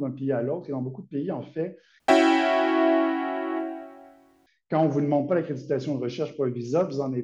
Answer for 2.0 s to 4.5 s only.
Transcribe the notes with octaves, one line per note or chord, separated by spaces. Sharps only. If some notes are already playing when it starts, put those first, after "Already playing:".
C#4 E4 F#4 E5 G5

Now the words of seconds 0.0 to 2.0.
d'un pays à l'autre. Et dans beaucoup de pays, en fait,